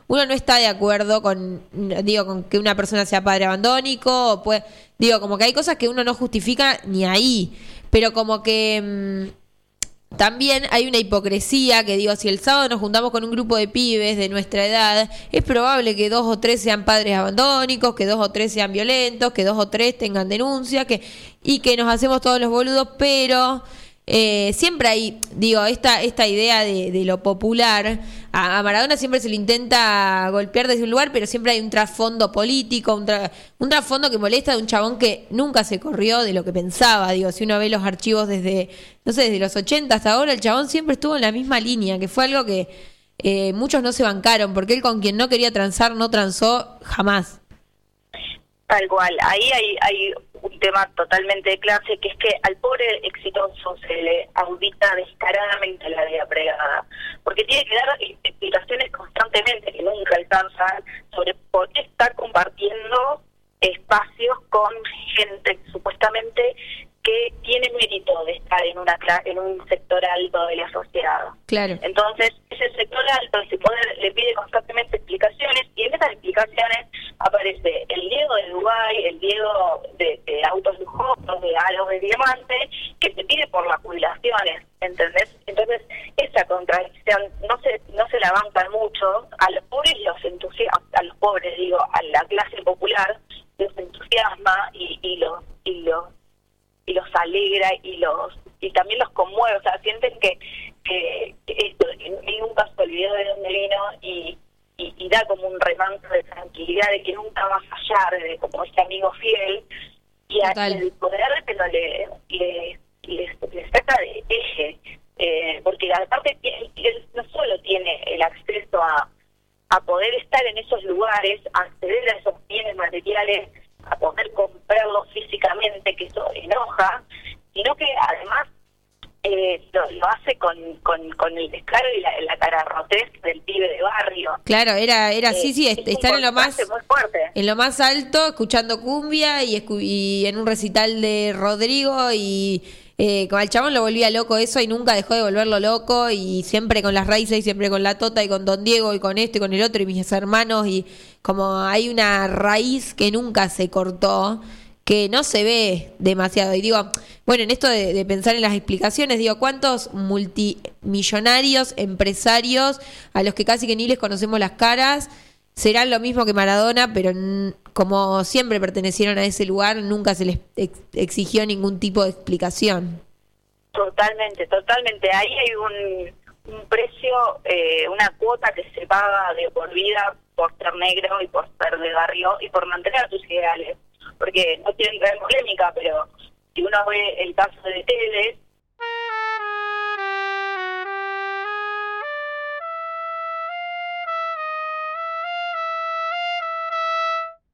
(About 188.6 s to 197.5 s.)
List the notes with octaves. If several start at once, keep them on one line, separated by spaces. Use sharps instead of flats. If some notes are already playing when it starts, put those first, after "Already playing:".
A#4
A4
G#4
G4
F#4
G4
G#4
D5
E5
F5
E5
D#5
E5
F5
E5
F5
E5
E5